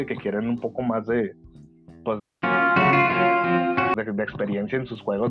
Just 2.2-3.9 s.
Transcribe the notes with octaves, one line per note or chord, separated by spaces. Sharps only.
F#3 A#3 C#4 F4
C#3 F#3 A3 F#4
F4
F#3 A#3 C#4 F4
F3 C4
C#4 F#4